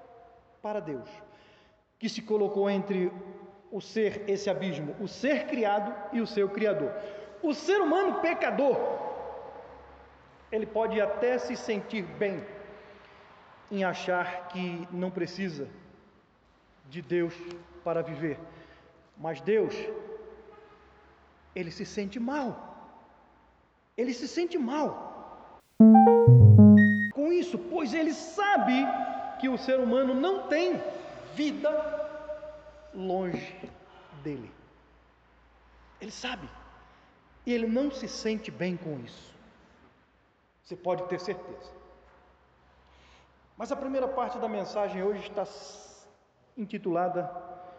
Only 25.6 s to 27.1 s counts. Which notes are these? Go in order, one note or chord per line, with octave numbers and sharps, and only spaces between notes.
A3
G5
A#4
B2
G#2
G#3
A#6